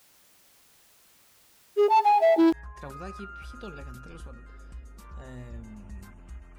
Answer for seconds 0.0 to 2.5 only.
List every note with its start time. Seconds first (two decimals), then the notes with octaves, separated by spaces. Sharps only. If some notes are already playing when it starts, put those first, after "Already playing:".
1.77 G#4
1.89 A5
2.04 G#5
2.21 E5
2.37 E4